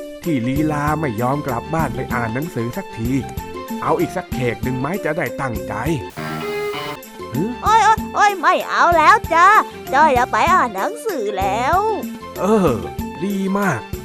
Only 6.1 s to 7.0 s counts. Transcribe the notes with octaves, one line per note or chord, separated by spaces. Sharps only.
D#2
G#4
D3 C6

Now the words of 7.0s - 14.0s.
หึโอ้ยโอ้ยโอ้ยไม่เอาแล้วจ้าจ้อยจะไปอ่านหนังสือแล้วเออดีมาก